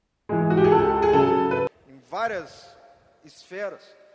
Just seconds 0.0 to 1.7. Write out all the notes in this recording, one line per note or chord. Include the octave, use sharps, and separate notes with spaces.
E3 G#3
F#4
G4
G#4
C#2 A4
G#4
C#3 F#3 A4
B4